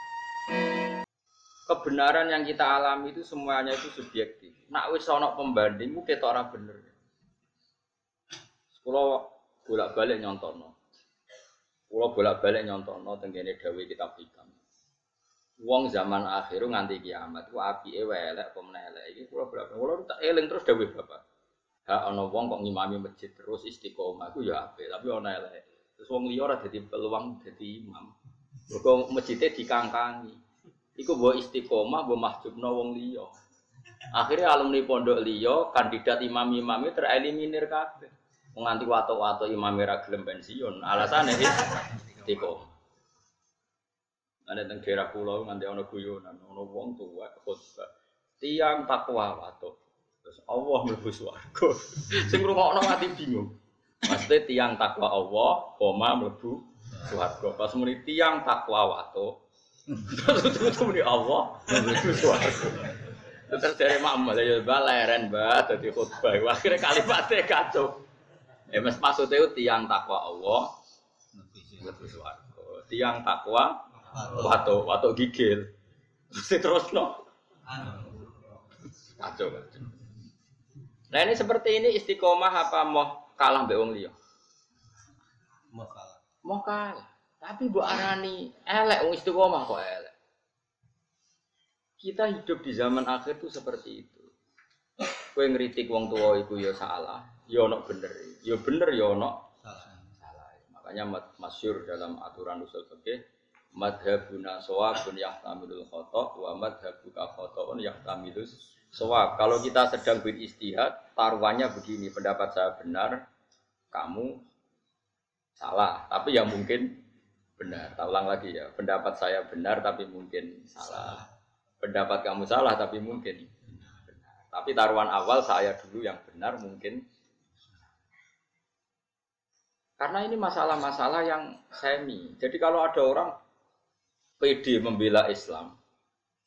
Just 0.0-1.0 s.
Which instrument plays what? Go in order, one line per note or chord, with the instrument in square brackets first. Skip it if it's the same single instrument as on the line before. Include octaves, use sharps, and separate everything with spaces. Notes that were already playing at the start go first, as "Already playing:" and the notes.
Already playing: [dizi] A#5
[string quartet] F#3 A#3 E4 B4 D#5